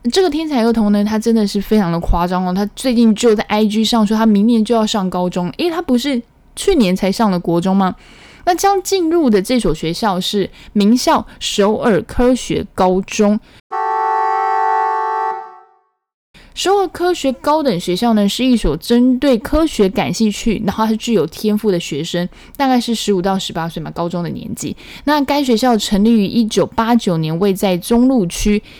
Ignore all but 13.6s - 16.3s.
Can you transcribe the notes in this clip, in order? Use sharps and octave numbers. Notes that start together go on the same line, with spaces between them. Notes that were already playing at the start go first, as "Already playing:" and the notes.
F#4 G4 A4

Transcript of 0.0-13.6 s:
这个天才儿童呢，他真的是非常的夸张哦。他最近就在 IG 上说，他明年就要上高中，诶他不是 去年才上了国中吗？那将进入的这所学校是名校首尔科学高中。